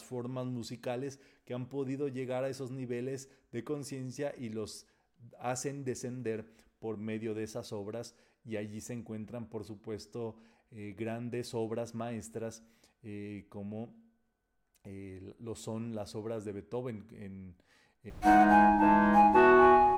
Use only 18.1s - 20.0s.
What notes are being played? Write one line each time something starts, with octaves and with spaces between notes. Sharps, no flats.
E3 G#3 D#4 F#5
G#5
E3 G#3 D#4 A5
G#5
E3 B3 F#4 A5
G#5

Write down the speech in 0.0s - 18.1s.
formas musicales, que han podido llegar a esos niveles de conciencia y los hacen descender por medio de esas obras. Y allí se encuentran, por supuesto, eh, grandes obras maestras eh, como eh, lo son las obras de Beethoven,